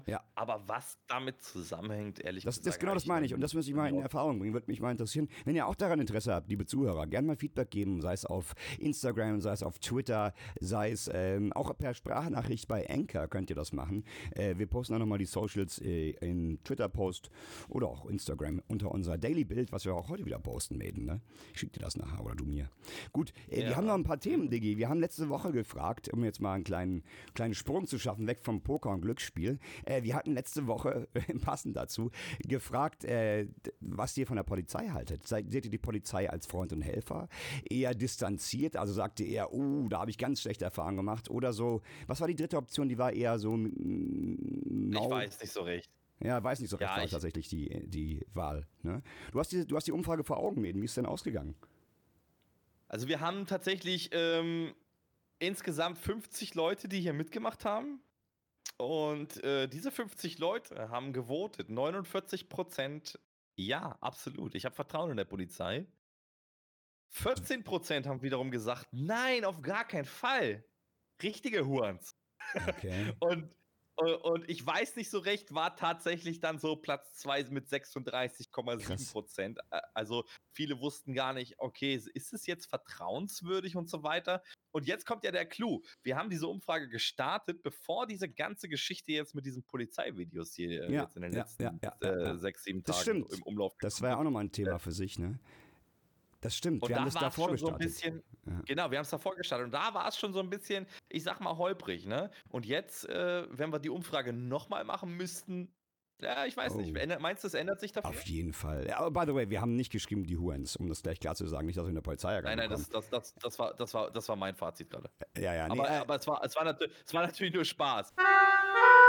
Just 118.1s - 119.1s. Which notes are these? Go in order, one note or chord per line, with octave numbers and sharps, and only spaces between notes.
F#4
G4
A#4
B4